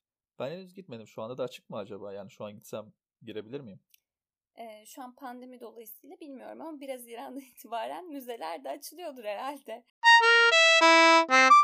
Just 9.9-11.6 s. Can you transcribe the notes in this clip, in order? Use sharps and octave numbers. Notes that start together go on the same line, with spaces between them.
A#5
A#4
E5
E4
C4
D6